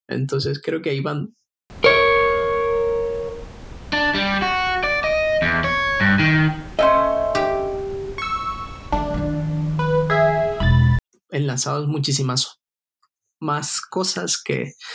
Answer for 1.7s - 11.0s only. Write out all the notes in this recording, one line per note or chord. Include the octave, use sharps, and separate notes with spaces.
A#4 C#5
D4
G3
F#4
D5
D#5
E2
C#5
G2
D#3
A3 C#4 C5 D#5
G4
C#6 E6
E3 A3 D4
D#3 F3
B4
G#4 E5
E1 D#4 B5 A6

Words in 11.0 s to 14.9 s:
enlazados muchísimas más cosas que,